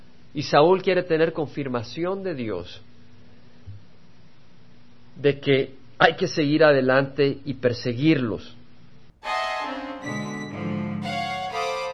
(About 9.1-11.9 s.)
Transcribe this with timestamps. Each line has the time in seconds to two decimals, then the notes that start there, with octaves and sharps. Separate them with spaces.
9.24 D#5 E5 F#5 G#5 A5 C6
9.65 C#3 C4 D4
10.02 B2 D3 G#3 B6
10.48 G#2 D3 E3 F3
11.02 C#5 F5 F#5
11.51 A4 C5 F5 B5 D6 D#6